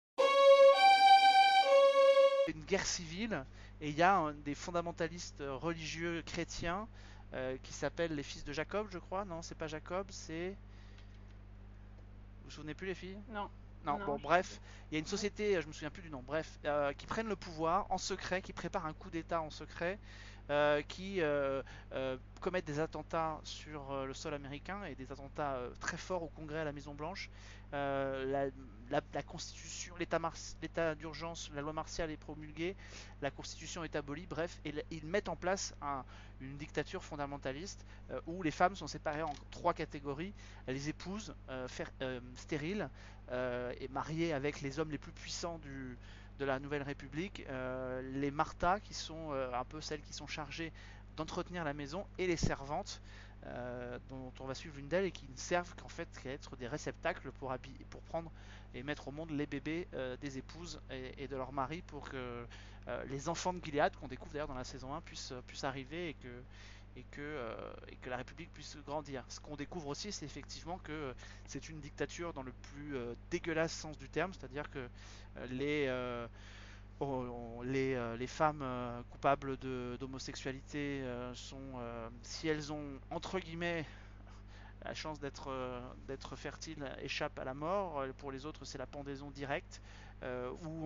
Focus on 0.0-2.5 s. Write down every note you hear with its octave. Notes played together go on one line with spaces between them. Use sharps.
C#5
G5
C#5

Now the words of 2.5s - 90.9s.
une guerre civile et il y a un- des fondamentalistes religieux chrétiens euh, qui s'appellent les fils de Jacob, je crois. Non, c'est pas Jacob, c'est. Vous vous souvenez plus les filles? Non. Non, Non, bon, bref, il y a une société, je me souviens plus du nom, bref, euh, qui prennent le pouvoir en secret, qui préparent un coup d'État en secret, euh, qui euh, euh, commettent des attentats sur euh, le sol américain et des attentats euh, très forts au Congrès à la Maison Blanche. Euh, la, Constitution, l'état d'urgence, la loi martiale est promulguée, la Constitution est abolie, bref, et ils mettent en place un- une dictature fondamentaliste euh, où les femmes sont séparées en trois catégories les épouses euh, euh, stériles euh, et mariées avec les hommes les plus puissants du, de la Nouvelle République, euh, les Martha qui sont euh, un peu celles qui sont chargées d'entretenir la maison et les servantes euh, dont on va suivre l'une d'elles et qui ne servent qu'en fait qu'à être des réceptacles pour, habiller, pour prendre et mettre au monde les bébés des épouses et, de leurs maris pour que les enfants de Gilead qu'on découvre d'ailleurs dans la saison 1 puissent, puissent arriver et que, et, que, euh, et que la République puisse grandir. Ce qu'on découvre aussi c'est effectivement que euh, c'est une dictature dans le plus euh, dégueulasse sens du terme, c'est-à-dire que les, les, les femmes coupables d'homosexualité sont, si elles ont entre guillemets la chance d'être d'être fertile, échappent à la mort. Pour les autres, c'est la pendaison directe, où